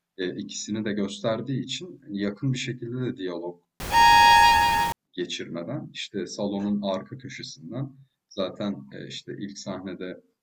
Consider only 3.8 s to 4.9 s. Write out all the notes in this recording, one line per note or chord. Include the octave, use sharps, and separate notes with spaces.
G#5 A#5